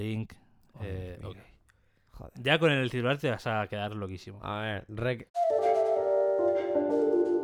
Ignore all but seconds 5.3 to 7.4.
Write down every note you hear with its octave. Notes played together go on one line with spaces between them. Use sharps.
F5
E5
A4 D5
G4
A4 F5
E5
E5
A#4 D5
F4
G4
F4
D4
D4 A#4
A4
F4
F4